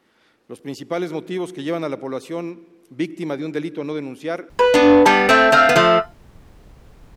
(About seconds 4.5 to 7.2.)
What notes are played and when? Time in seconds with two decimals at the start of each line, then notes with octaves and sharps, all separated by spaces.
4.59 B4
4.74 B3 D4
5.05 G3 B3 A5
5.29 A3 C4
5.52 A3 C4 F5
5.69 B3
5.76 F3 A3